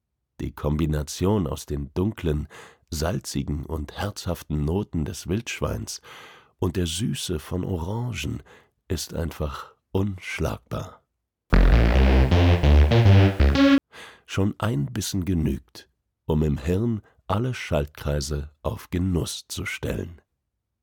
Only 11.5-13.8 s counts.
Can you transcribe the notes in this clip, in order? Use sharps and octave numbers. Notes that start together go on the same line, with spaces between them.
F1
A#1
C2
F2
D2
A#2
G2
C#2
C#4